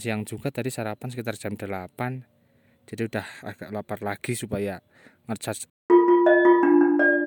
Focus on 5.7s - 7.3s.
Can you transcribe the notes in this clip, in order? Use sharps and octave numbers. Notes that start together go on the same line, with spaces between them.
F4
F4
D#5
F4
D4
D4
D5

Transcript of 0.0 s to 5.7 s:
siang juga tadi sarapan sekitar jam 8 jadi udah agak lapar lagi supaya ngecas